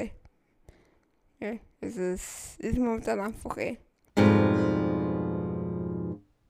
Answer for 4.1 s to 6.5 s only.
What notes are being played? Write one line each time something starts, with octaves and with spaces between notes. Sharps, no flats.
F2 G#2 B2 F3 G3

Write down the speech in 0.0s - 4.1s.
Ey. Ja, also es ist momentan einfach ey.